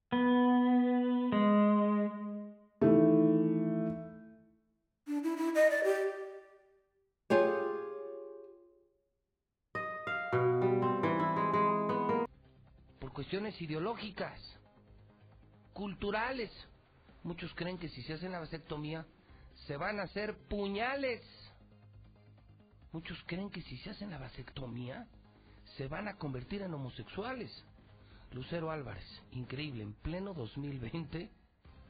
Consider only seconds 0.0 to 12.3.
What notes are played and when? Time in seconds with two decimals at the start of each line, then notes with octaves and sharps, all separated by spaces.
0.12 B3
1.32 G#3
2.81 D#3 E3 A3
5.07 D4
5.24 E4
5.37 E4
5.55 D#5
5.70 D5
5.84 G4
7.30 F4 G4 G#4 C#5
9.75 D#5
10.07 F5
10.33 B2
10.62 G3
10.82 C4
11.03 E3
11.20 E4
11.36 G#3
11.53 G#3
11.89 B3
12.09 A#3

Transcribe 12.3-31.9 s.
Por cuestiones ideológicas, culturales. Muchos creen que si se hacen la vasectomía se van a hacer puñales muchos creen que si se hacen la vasectomía, se van a convertir en homosexuales. Lucero Álvarez, increíble, en pleno 2020,